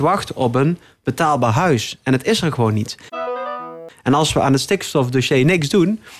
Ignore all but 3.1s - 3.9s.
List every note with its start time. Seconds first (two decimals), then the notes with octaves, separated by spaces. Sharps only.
3.13 B3 E5
3.26 B4
3.35 C5
3.45 D5
3.59 E3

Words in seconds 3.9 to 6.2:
En als we aan het stikstofdossier niks doen,